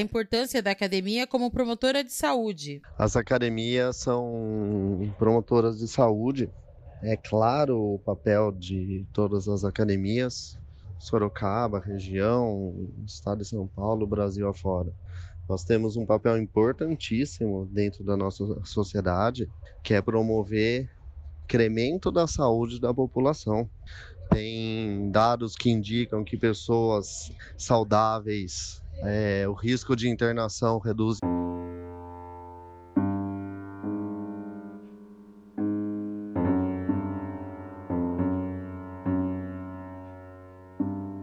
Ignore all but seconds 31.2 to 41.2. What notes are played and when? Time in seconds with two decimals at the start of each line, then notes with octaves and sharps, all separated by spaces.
31.22 F2
32.96 G2
33.83 G#2
35.58 G#2
36.36 F2
36.45 F#2
36.88 G2
37.90 F2
38.18 F#2
39.06 F#2
40.79 G2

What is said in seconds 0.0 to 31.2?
importância da academia como promotora de saúde. As academias são promotoras de saúde. É claro o papel de todas as academias, Sorocaba, região, estado de São Paulo, Brasil afora. Nós temos um papel importantíssimo dentro da nossa sociedade, que é promover incremento da saúde da população. Tem dados que indicam que pessoas saudáveis, é, o risco de internação reduz